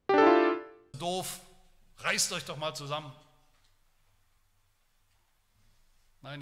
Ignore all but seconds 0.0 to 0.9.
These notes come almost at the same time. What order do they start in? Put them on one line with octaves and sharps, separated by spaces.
G4 D4 A4 E4 F4